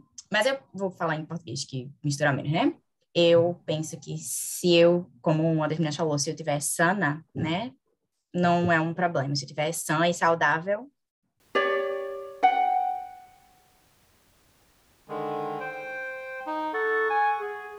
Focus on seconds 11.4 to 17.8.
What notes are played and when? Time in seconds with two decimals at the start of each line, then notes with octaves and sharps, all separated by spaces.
11.55 G4 C#5 D5
12.43 F#5 G5
15.08 D3 D#3 G#3
15.60 C5 G5
16.47 D#4
16.74 A4 F#5 C#6
17.10 G#5
17.40 G#4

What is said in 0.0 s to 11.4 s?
mas eu vou falar em português, que mistura menos, né? Eu penso que se eu, como uma das meninas falou, se eu estiver sana, né, não é um problema. Se eu estiver sã e saudável,